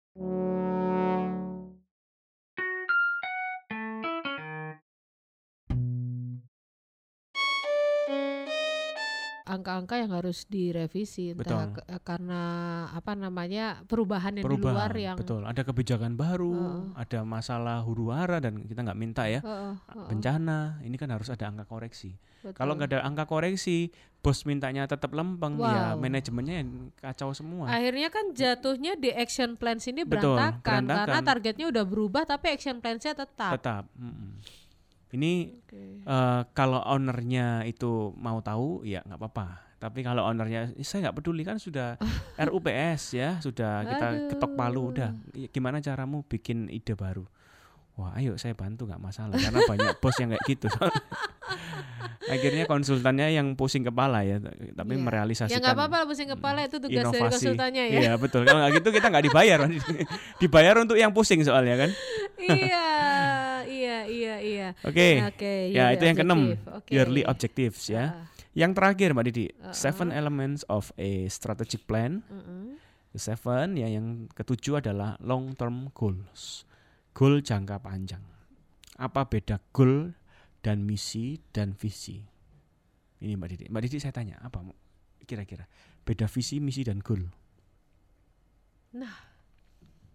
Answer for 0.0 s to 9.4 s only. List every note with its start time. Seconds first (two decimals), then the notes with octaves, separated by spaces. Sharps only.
0.17 D2 F#3
2.58 F#4
2.89 F6
3.23 F#5
3.71 A3
4.04 E4
4.25 C#4
4.38 D#3
5.70 B2
7.36 C#6
7.66 D5
8.09 C#4
8.48 D#5
8.98 A5